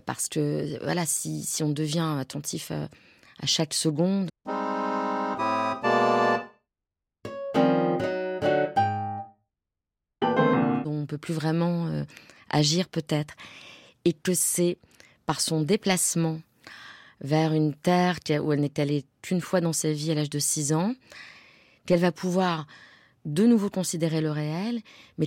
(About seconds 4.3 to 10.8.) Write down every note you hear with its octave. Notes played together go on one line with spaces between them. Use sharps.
G3 G#3 C4 D#4
A2 C4 E4 G4 D#6
B2 G#3 A#3 D5 A5
C#5
D#3 F3 G3 C4 C#4
F#3 D#4
D3 F#3 D#4 F#4
G#2 G5
E2 A#2 G4 B4 A5 F#7
D3 D#3 A3 B3 C4 C5
C2 A#2 D3